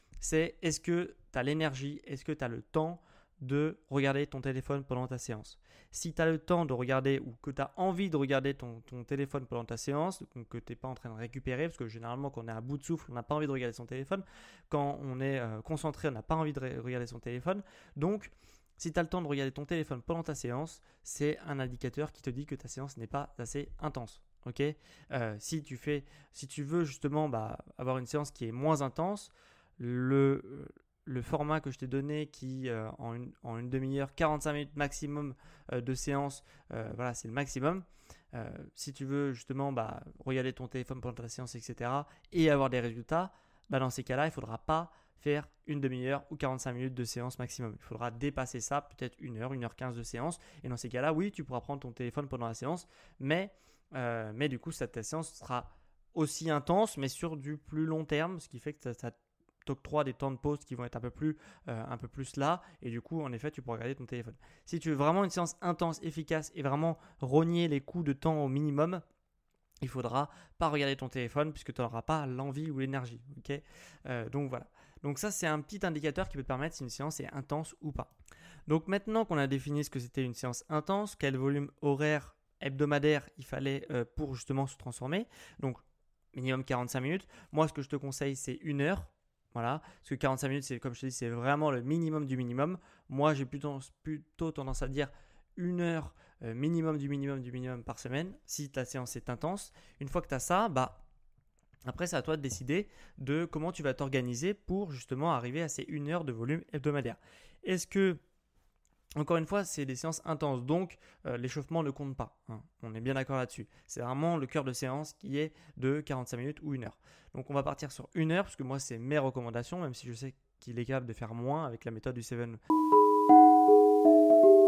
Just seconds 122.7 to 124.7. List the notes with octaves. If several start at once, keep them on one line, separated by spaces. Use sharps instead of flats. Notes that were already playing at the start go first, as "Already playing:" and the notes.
Already playing: D#4 B5
G#4 B5
D#4 F#5
G#4
D#4 E5
E5
G4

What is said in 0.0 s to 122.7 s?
c'est est-ce que tu as l'énergie, est-ce que tu as le temps de regarder ton téléphone pendant ta séance. Si tu as le temps de regarder ou que tu as envie de regarder ton, téléphone pendant ta séance, que tu n'es pas en train de récupérer, parce que généralement quand on est à bout de souffle, on n'a pas envie de regarder son téléphone. Quand on est euh, concentré, on n'a pas envie de regarder son téléphone. Donc, si tu as le temps de regarder ton téléphone pendant ta séance, c'est un indicateur qui te dit que ta séance n'est pas assez intense. Ok? Euh, si, tu fais, si tu veux justement bah, avoir une séance qui est moins intense, le, format que je t'ai donné qui euh, en une, demi-heure, 45 minutes maximum euh, de séance, voilà, c'est le maximum. si tu veux justement bah, regarder ton téléphone pendant ta séance, etc., et avoir des résultats, bah, dans ces cas-là, il ne faudra pas faire une demi-heure ou 45 minutes de séance maximum. Il faudra dépasser ça, peut-être une heure, une heure 15 de séance. Et dans ces cas-là, oui, tu pourras prendre ton téléphone pendant la séance, mais, euh, mais du coup, cette séance sera aussi intense, mais sur du plus long terme, ce qui fait que ça, t'octroie des temps de pause qui vont être un peu plus euh, un peu plus là et du coup en effet tu pourras regarder ton téléphone si tu veux vraiment une séance intense efficace et vraiment rogner les coûts de temps au minimum il faudra pas regarder ton téléphone puisque tu n'auras pas l'envie ou l'énergie. euh, donc voilà. Donc ça c'est un petit indicateur qui peut te permettre si une séance est intense ou pas. Donc maintenant qu'on a défini ce que c'était une séance intense, quel volume horaire hebdomadaire il fallait euh, pour justement se transformer. Donc minimum 45 minutes. Moi ce que je te conseille c'est une heure. Voilà, parce que 45 minutes, c'est comme je te dis, c'est vraiment le minimum du minimum. Moi, j'ai plutôt, plutôt tendance à dire une heure euh, minimum du minimum du minimum par semaine si ta séance est intense. Une fois que tu as ça, bah, Après, c'est à toi de décider de comment tu vas t'organiser pour justement arriver à ces une heure de volume hebdomadaire. Est-ce que encore une fois, c'est des séances intenses, donc euh, l'échauffement ne compte pas. Hein. On est bien d'accord là-dessus. C'est vraiment le cœur de séance qui est de 45 minutes ou une heure. Donc on va partir sur une heure, parce que moi c'est mes recommandations, même si je sais qu'il est capable de faire moins avec la méthode du 7